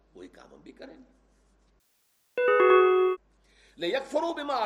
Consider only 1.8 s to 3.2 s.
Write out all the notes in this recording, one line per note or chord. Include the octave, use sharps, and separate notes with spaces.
B4
G#4
F#4
F#4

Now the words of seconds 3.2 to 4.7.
لے یک فرو بھی